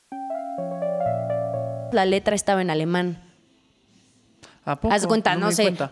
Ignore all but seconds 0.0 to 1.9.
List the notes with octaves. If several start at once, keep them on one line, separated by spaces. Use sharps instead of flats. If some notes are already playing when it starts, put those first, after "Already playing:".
C#4 G5
E5
F5
F3 C#5
C#5
D5
F5
A#2 E5
D5
D5
A#2 C#5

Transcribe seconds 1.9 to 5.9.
la letra estaba en alemán. ¿A poco? Haz cuenta, no, sé, cuenta.